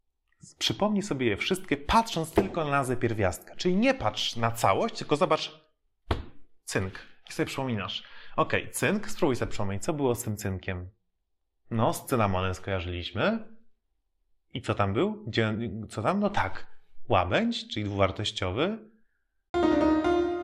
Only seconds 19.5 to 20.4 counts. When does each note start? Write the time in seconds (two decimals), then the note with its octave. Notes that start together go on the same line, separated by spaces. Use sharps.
19.54 F4
19.63 D#4
19.71 D4
19.81 D#4
20.04 F4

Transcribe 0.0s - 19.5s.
przypomnij sobie je wszystkie, patrząc tylko na nazwę pierwiastka. Czyli nie patrz na całość, tylko zobacz cynk i sobie przypominasz. Ok, cynk, spróbuj sobie przypomnieć, co było z tym cynkiem. No, z cynamonem skojarzyliśmy. I co tam był? Gdzie, co tam? No tak. Łabędź, czyli dwuwartościowy.